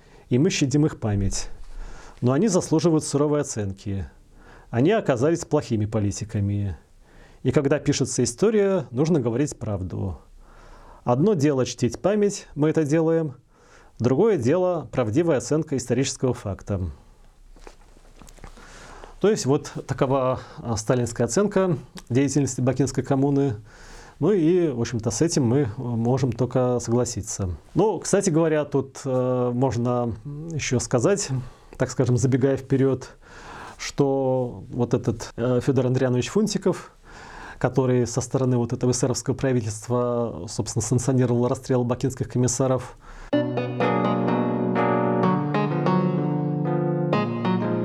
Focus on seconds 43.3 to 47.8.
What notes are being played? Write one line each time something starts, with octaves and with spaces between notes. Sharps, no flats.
B2 D4
B3
F#3 A#3 B3 D4 G#4
G#3
B2 F#3
F#3 A#3 D4 G#4
D3 F#3
G#3
F3 B3
F#3
D3
F3 B3
A#2 G#3
F#3
F3 G#3 D#4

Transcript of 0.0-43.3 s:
и мы щадим их память но они заслуживают суровой оценки. Они оказались плохими политиками. И когда пишется история, нужно говорить правду. Одно дело чтить память, мы это делаем. Другое дело– правдивая оценка исторического факта. То есть вот такова а, сталинская оценка деятельности Бакинской коммуны. Ну и, в общем-то, с этим мы можем только согласиться. Ну, кстати говоря, тут э, можно еще сказать, так скажем, забегая вперед, что вот этот э, Федор Андрианович Фунтиков, который со стороны вот этого эсеровского правительства, собственно, санкционировал расстрел бакинских комиссаров,